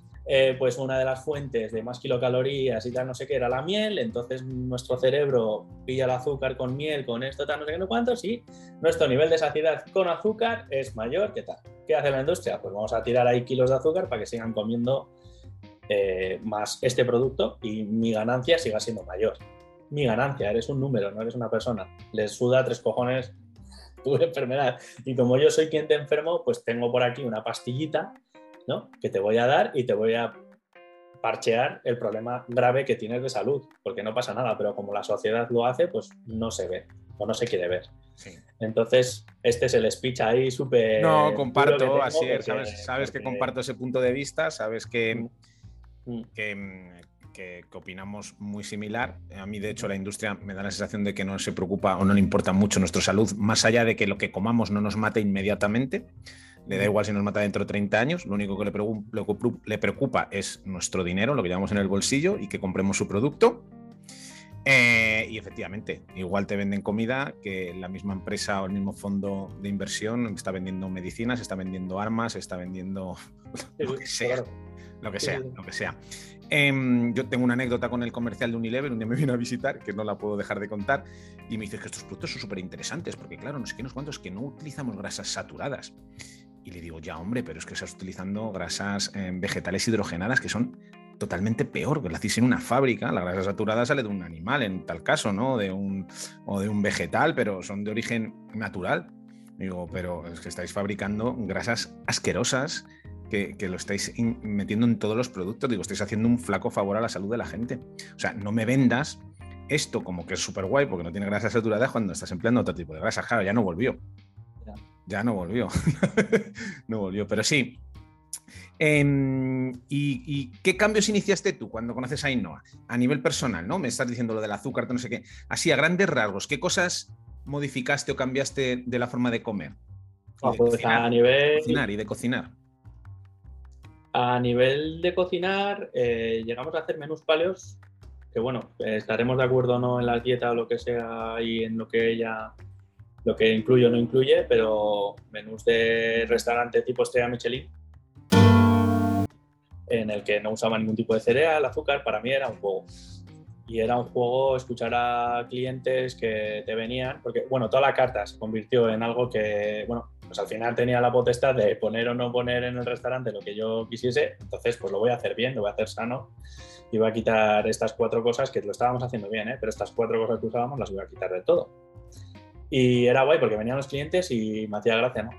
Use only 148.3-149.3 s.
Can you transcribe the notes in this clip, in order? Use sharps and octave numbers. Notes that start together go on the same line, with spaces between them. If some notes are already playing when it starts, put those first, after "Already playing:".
G2 A3 A#3